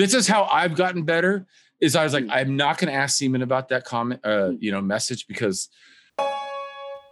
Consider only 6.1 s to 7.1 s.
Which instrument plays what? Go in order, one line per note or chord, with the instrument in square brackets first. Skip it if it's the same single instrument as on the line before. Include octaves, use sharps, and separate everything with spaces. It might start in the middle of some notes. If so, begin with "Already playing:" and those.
[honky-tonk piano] C#5 G#5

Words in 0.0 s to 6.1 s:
this is how I've gotten better. Is I was like, Mm. I'm not going to ask Simen about that comment, uh, Mm. you know, message because,